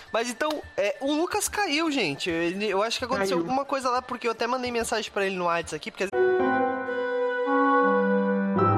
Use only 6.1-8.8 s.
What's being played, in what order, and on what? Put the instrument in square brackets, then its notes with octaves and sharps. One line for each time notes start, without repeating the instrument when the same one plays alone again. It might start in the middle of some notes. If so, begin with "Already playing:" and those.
[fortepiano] F#4 [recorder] B4
[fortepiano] C4 G5
[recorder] B4
[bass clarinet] C#4
G3
[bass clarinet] G#2 [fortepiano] F3 G4 E6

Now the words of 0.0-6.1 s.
Mas então, é, o Lucas caiu, gente. Eu acho que aconteceu Caiu. alguma coisa lá, porque eu até mandei mensagem pra ele no WhatsApp aqui, porque às